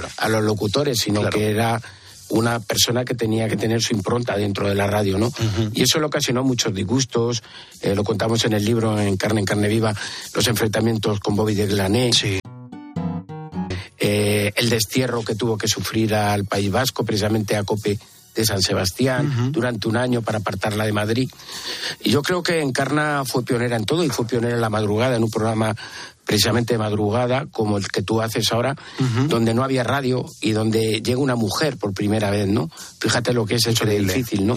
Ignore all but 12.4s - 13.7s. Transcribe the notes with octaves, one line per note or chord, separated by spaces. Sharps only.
B2
D4 F#5
F#2 E3 F3 B3 E5
D#3
F2 F#3 D4 G#5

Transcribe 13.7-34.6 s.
eh, el destierro que tuvo que sufrir al País Vasco, precisamente a Cope de San Sebastián durante un año para apartarla de Madrid. Y yo creo que Encarna fue pionera en todo y fue pionera en la madrugada, en un programa precisamente de madrugada, como el que tú haces ahora, donde no había radio y donde llega una mujer por primera vez, ¿no? Fíjate lo que es eso de difícil, ¿no?